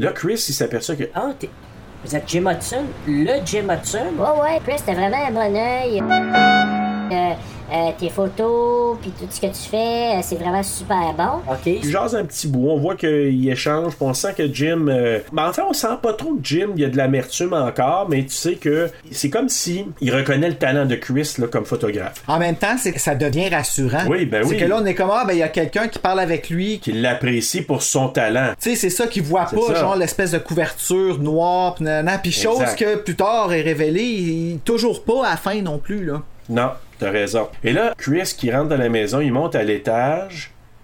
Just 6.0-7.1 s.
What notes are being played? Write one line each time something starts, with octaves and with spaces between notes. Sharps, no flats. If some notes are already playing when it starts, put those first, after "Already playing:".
Already playing: B1 A2 F#3 A3 D4
F#5
D#2 D#3 G#3 C#4 F#5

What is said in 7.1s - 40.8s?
euh, euh, tes photos, puis tout ce que tu fais, euh, c'est vraiment super bon. OK. Il jase un petit bout, on voit qu'il échange, puis on sent que Jim. euh, Ben, en fait, on sent pas trop que Jim, il y a de l'amertume encore, mais tu sais que c'est comme si il reconnaît le talent de Chris là, comme photographe. En même temps, c'est que ça devient rassurant. Oui, ben c'est oui. que là, on est comme, ah, ben, il y a quelqu'un qui parle avec lui. Qu'il l'apprécie pour son talent. Tu sais, c'est ça qu'il voit C'est pas, ça. genre l'espèce de couverture noire, pis chose Exact. que plus tard est révélée, il- toujours pas à la fin non plus, là. Non, t'as raison. Et là, Chris qui rentre dans la maison, il monte à l'étage.